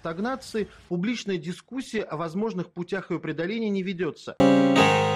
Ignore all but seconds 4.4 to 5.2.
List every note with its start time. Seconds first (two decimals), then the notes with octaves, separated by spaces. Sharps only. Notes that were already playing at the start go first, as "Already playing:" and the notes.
Already playing: C#3 G3 C4 G4
4.76 G#2 D#3 G#3 D#4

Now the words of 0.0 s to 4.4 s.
стагнации, публичная дискуссия о возможных путях ее преодоления не ведется.